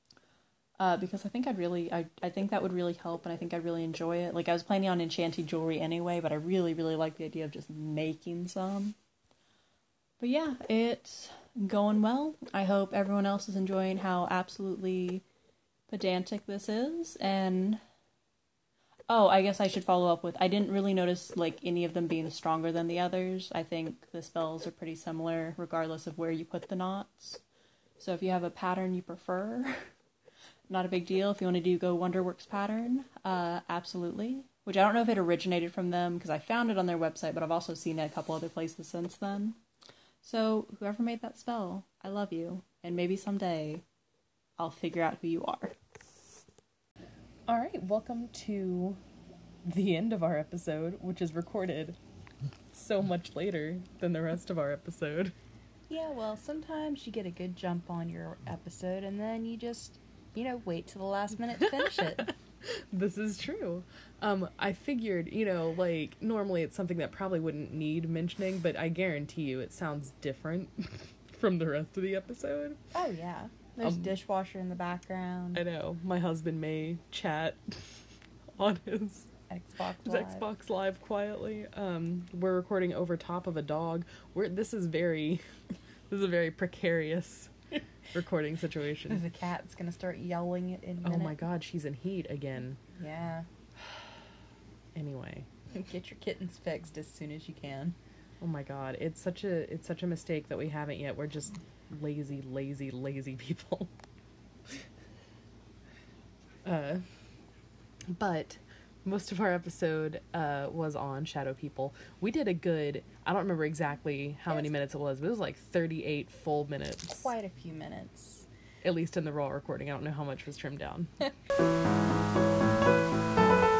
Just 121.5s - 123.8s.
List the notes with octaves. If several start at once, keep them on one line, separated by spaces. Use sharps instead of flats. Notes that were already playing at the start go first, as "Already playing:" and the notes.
Already playing: C#5
E3
G#2
G#2
E3 C#5
A2 C#5
C#5
E3 B4
A2
F#2 A4
B4
A4